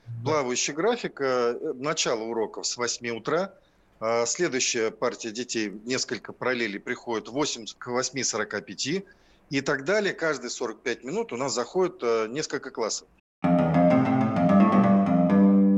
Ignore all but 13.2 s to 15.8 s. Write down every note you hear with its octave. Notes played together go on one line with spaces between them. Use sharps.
F2
E2
F2
A2 C3
A2 C3
A2
F2
G2
A2
G2 B2
G2
F2
G2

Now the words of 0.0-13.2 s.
Плавающий график, начало уроков с 8 утра, следующая партия детей, несколько параллелей, приходит 8 к 8.45 и так далее. Каждые 45 минут у нас заходит э, несколько классов.